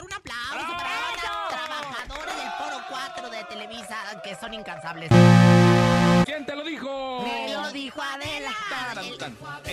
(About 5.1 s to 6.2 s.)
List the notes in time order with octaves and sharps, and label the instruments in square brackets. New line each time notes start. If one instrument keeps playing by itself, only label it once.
[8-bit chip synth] A#2 F3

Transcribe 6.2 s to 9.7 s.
¿Quién te lo dijo? Me lo dijo Adela. El, tan.